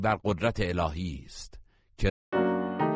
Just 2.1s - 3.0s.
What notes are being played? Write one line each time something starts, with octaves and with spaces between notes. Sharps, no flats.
F#2 F#3 A#3 D4 F#4
D#3 A3 D#4 G4